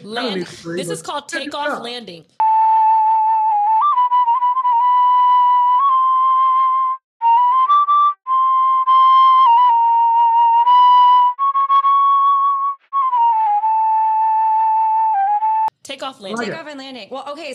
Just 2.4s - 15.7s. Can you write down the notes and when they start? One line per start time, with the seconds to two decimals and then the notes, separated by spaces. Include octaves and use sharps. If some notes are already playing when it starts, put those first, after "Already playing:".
Already playing: A5
3.51 G#5
3.67 A5
3.81 D6
3.92 C6
3.96 B5
4.10 B5
4.26 A#5
4.35 C6
4.41 B5
4.55 C6
4.63 B5
4.72 A#5
4.80 B5
5.79 C#6
5.89 C6
7.22 A#5
7.37 B5
7.52 C6
7.68 D6
7.87 D6
8.28 C6
8.86 C6
9.46 A#5
9.57 B5
9.69 A#5
10.65 B5
11.39 C#6
11.54 C#6
11.69 C#6
11.83 C#6
12.93 C#6
13.02 C6
13.11 B5
13.17 A#5
13.32 A5
13.46 G#5
13.62 A5
15.14 G5
15.27 G#5
15.41 A5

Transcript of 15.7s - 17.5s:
Takeoff landing. Like Take off and landing. Well, okay.